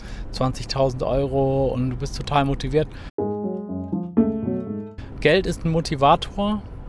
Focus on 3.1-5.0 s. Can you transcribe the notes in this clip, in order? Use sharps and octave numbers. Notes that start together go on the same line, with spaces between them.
G#2 G#3
F#3
F#2
F3
C#2 A3
B2 F#3
G#2